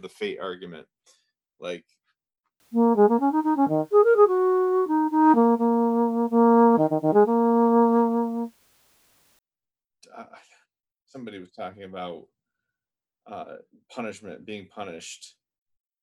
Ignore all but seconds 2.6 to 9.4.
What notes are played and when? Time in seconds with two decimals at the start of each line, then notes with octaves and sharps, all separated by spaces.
2.72 A#3
2.96 G#3
3.08 A#3
3.19 C#4
3.31 D#4
3.43 D#4
3.56 C#4
3.68 D#3
3.91 G#4
4.03 A#4
4.16 G#4
4.27 F#4
4.87 D#4
5.11 D#4
5.35 A#3
5.58 A#3
6.30 A#3
6.78 D#3
6.90 D#3
7.01 D#3
7.13 G#3
7.26 A#3